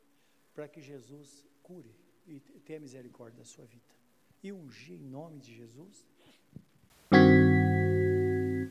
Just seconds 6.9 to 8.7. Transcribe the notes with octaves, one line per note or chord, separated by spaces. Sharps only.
G2 D#3 C4 F#4 G#6 B6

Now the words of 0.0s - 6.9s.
para que Jesus cure e tenha misericórdia da sua vida. E ungi em nome de Jesus.